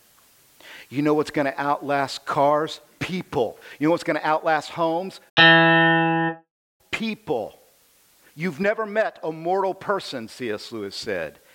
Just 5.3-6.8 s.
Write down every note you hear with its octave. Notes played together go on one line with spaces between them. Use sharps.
E3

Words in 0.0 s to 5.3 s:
You know what's going to outlast cars? People. You know what's going to outlast homes?